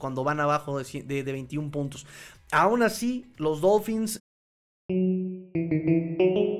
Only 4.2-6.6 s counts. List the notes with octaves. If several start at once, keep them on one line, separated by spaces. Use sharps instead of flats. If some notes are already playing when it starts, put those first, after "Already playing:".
F#3
E3
D#3
E3
F#3
G#3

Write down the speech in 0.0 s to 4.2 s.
cuando van abajo de, 21 puntos. Aún así, los Dolphins,